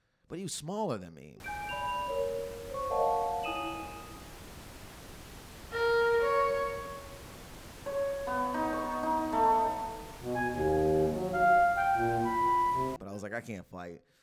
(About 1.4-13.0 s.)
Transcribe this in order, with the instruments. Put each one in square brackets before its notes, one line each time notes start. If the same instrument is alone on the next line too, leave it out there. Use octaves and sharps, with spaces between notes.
[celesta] G#5 G6 D7
D5 B5 F7
A#4 C#5
C5 C#6
A#4 C#5 D#5 F5 F#5 A5
E4 G#5 D#6 D#7 E7 F#7
[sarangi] A#4
C#5
[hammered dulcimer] C#5
B3
D#4
C#6
D#4
A3
[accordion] B2
G#5
D#2
F#3
F5
G5
A#2
B5
C3